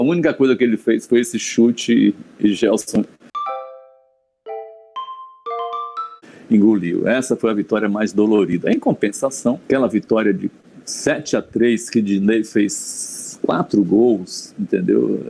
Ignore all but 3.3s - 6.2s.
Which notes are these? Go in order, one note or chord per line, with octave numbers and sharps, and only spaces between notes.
D6
C5 E5 G5 E6
A4 E5 G5
C6
A#4 F5 D6
C6
D6
E6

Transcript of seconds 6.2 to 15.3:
engoliu. Essa foi a vitória mais dolorida. Em compensação, aquela vitória de 7 a 3 que Dinei fez quatro gols, entendeu?